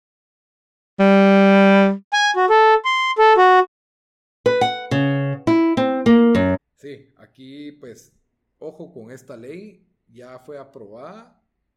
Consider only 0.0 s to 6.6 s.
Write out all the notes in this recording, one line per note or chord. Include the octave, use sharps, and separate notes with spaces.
G3
G#5
F#4
A4
C6
A4
F#4
B4
F#5
C#3
E4
C4
A#3
F#2